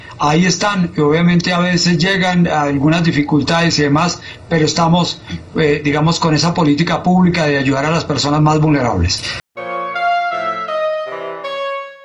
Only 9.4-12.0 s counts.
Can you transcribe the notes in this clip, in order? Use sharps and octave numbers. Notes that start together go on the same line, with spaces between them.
A#2 F3 C#5
F5
A2 F3 E5
D#5
C3 E3 D5
C#5